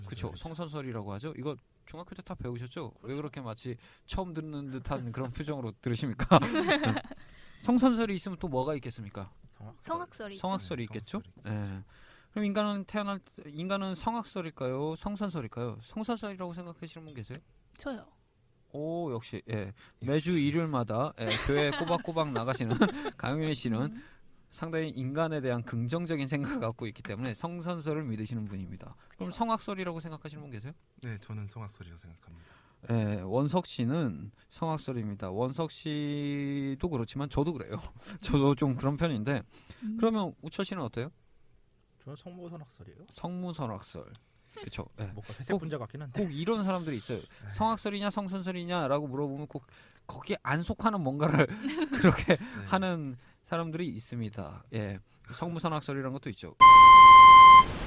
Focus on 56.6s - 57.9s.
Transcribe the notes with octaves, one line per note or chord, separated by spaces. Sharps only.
C6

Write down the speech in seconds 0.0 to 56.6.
그쵸. 성선설이라고 하죠. 이거 중학교 때 다 배우셨죠? 왜 그렇게 마치 처음 듣는 듯한 그런 표정으로 들으십니까? 성선설이 있으면 또 뭐가 있겠습니까? 성악. 성악설이. 성악설이 네, 있겠죠? 성악설이 예. 그럼 인간은 태어날 때, 인간은 성악설일까요? 성선설일까요? 성선설이라고 생각하시는 분 계세요? 저요. 오 역시 예. 매주 일요일마다 예, 교회 꼬박꼬박 나가시는 강윤희 씨는 음. 상당히 인간에 대한 긍정적인 생각을 갖고 있기 때문에 성선설을 믿으시는 분입니다. 그럼 그쵸. 성악설이라고 생각하시는 분 계세요? 네 저는 성악설이라고 생각합니다. 예, 원석 씨는 성악설입니다. 원석 씨도 그렇지만 저도 그래요. 저도 좀 그런 편인데 음. 그러면 우철 씨는 어때요? 저는 성모선악설이에요. 성무선악설. 그쵸. 예. 뭔가 회색 분자 같긴 한데. 꼭 이런 사람들이 있어요. 성악설이냐 성선설이냐라고 물어보면 꼭 거기에 안 속하는 뭔가를 그렇게 네. 하는 사람들이 있습니다. 예. 성무선악설이라는 것도 있죠.